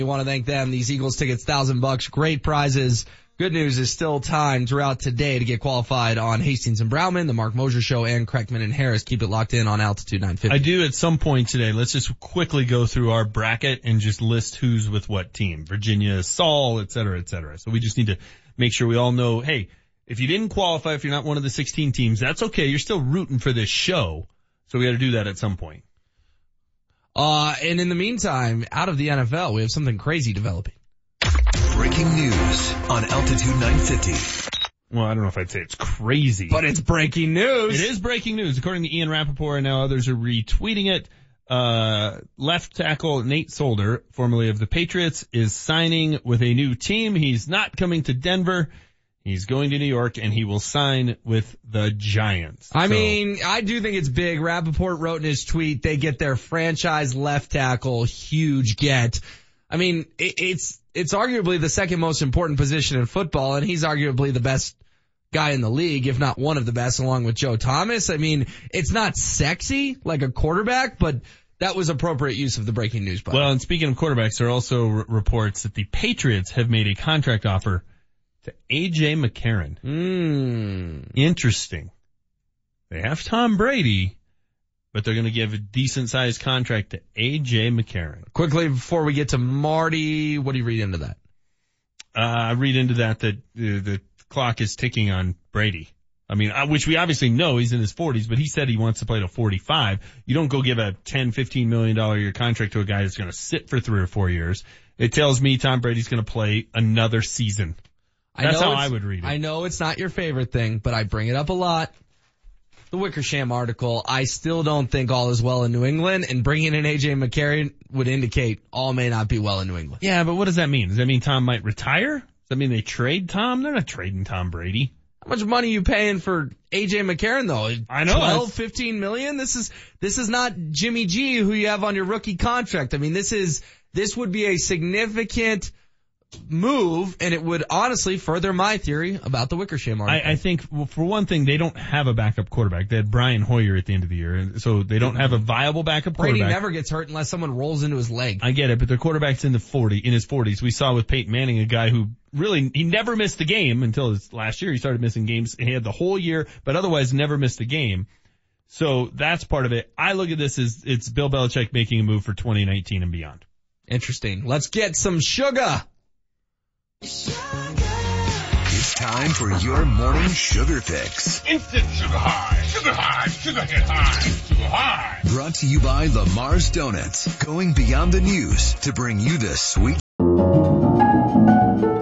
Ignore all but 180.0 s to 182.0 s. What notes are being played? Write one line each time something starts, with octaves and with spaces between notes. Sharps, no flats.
F2
F#2
D#3
C#2
A#1
G#5
B1
A1
F#5
C2
A4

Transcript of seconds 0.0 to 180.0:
Want to thank them. These Eagles tickets, thousand bucks, great prizes. Good news is still time throughout today to get qualified on Hastings and Browman, the Marc Moser Show, and Kreckman and Harris. Keep it locked in on Altitude 950. I do at some point today. Let's just quickly go through our bracket and just list who's with what team. Virginia, Saul, et cetera, et cetera. So we just need to make sure we all know, hey, if you didn't qualify, if you're not one of the 16 teams, that's okay. You're still rooting for this show. So we got to do that at some point. Uh, and in the meantime, out of the NFL, we have something crazy developing. Breaking news on Altitude 950. Well, I don't know if I'd say it's crazy. But it's breaking news. It is breaking news. According to Ian Rapoport and now others are retweeting it. Uh, left tackle Nate Solder, formerly of the Patriots, is signing with a new team. He's not coming to Denver. He's going to New York and he will sign with the Giants. I So- mean, I do think it's big. Rapoport wrote in his tweet, they get their franchise left tackle, huge get. I mean, it, it's, it's arguably the second most important position in football and he's arguably the best guy in the league, if not one of the best along with Joe Thomas. I mean, it's not sexy like a quarterback, but that was appropriate use of the breaking news button. Well, and speaking of quarterbacks, there are also r- reports that the Patriots have made a contract offer to AJ McCarron. Mm. Interesting. They have Tom Brady, but they're going to give a decent sized contract to AJ McCarron. Quickly before we get to Marty, what do you read into that? Uh, I read into that that uh, the clock is ticking on Brady. I mean, uh, which we obviously know he's in his 40s, but he said he wants to play to 45. You don't go give a 10, 15 million dollar year contract to a guy that's going to sit for three or four years. It tells me Tom Brady's going to play another season. That's know how I would read it. I know it's not your favorite thing, but I bring it up a lot. The Wickersham article, I still don't think all is well in New England, and bringing in AJ McCarron would indicate all may not be well in New England. Yeah, but what does that mean? Does that mean Tom might retire? Does that mean they trade Tom? They're not trading Tom Brady. How much money you paying for AJ McCarron though? I know, 12, that's- 15 million? This is, this is not Jimmy G who you have on your rookie contract. I mean, this is, this would be a significant move and it would honestly further my theory about the Wickersham article. I, I think well, for one thing, they don't have a backup quarterback. They had Brian Hoyer at the end of the year, and so they don't have a viable backup Brady quarterback. never gets hurt unless someone rolls into his leg. I get it, but their quarterback's in the 40, in his 40s. We saw with Peyton Manning, a guy who really, he never missed a game until his last year. He started missing games. He had the whole year, but otherwise never missed a game. So that's part of it. I look at this as it's Bill Belichick making a move for 2019 and beyond. Interesting. Let's get some sugar. It's time for your morning sugar fix. Instant sugar high. Sugar high. Sugar hit high. Sugar high. Brought to you by Lamar's Donuts, going beyond the news to bring you the sweet